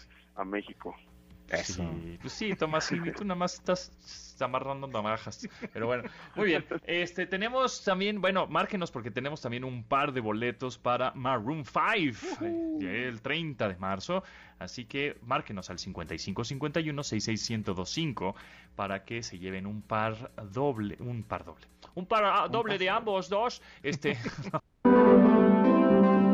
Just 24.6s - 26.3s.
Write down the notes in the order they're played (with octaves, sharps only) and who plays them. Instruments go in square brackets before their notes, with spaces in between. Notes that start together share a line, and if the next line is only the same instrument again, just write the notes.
[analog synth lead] G3 [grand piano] B3
[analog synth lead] A3
[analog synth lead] G3 [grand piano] B3
[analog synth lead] A3
[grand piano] G3
[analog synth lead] C4 [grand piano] E4
[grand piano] G3
[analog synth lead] C4
[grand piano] G3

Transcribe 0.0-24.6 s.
A México. Eso. Sí, pues sí, Tomasini, tú nada más estás amarrando navajas. Pero bueno, muy bien. Este, tenemos también, bueno, márgenos porque tenemos también un par de boletos para Maroon 5 eh, el 30 de marzo. Así que márquenos al 5551 66125 para que se lleven un par doble, un par doble. Un par ah, doble de ambos dos, este,